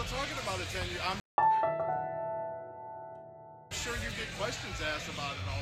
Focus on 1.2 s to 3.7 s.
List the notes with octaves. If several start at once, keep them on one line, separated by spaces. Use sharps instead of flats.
A5
E5
E5
F#5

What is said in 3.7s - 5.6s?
sure you get questions asked about it all